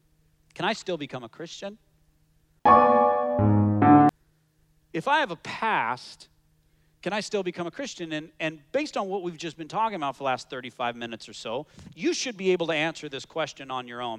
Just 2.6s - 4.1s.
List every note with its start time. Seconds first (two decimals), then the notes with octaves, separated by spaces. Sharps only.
2.65 B3 D5 G#5 C#6
3.39 G#2
3.82 D3